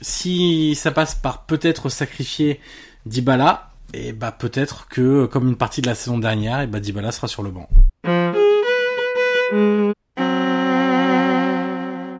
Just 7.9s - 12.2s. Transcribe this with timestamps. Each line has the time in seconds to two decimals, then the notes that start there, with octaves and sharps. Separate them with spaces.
8.05 F3
8.36 G#4
8.65 B4
9.16 B4
9.51 G#3
10.17 F#3 C4